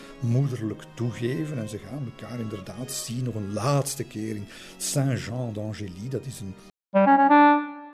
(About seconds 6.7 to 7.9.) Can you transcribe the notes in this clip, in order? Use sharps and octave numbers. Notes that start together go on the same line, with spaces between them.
G3
C#4
C#4
D4